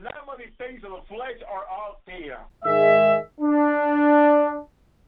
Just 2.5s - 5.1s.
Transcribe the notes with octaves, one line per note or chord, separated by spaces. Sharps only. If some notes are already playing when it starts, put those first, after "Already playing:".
G#2 D#3 G#3 G#4 E5
D4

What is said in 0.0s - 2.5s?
Not many things of the flesh are out there.